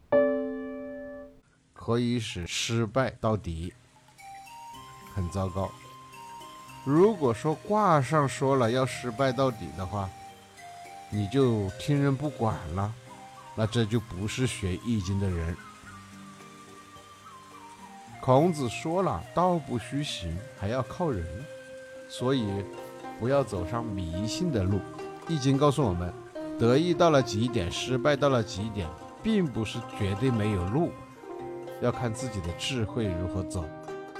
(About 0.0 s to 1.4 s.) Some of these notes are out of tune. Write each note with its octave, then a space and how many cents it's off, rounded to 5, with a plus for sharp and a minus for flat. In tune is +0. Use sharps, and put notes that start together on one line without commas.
C4 +0 A4 +0 D5 -30